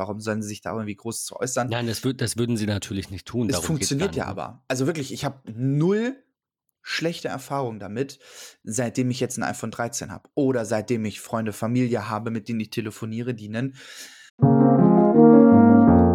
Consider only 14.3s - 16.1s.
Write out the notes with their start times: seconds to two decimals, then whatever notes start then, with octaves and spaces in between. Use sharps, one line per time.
14.42 C#3 A#3
14.60 C4
14.78 F3 G#3
14.97 F4
15.14 D#3 A#3
15.33 C#4
15.51 G#2
15.69 C#4
15.87 F2